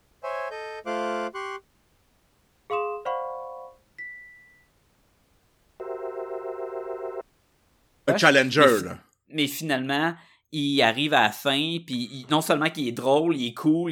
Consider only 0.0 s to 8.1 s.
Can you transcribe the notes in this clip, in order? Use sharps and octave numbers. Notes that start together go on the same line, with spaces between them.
C5 C#5 E5 G#5
A4 D#5 G6
A3 F4 C5 F5 D6 F#6
G4 C6 C#6 F#6
G#4 F5 C6 D#6 E7
C5 D5 F5 F#5 B5 C#6
B6
F#4 G4 A#4 C5 E5